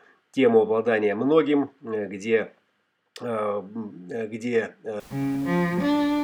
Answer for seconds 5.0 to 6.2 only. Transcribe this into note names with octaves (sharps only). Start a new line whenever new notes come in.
C#3
F3
D4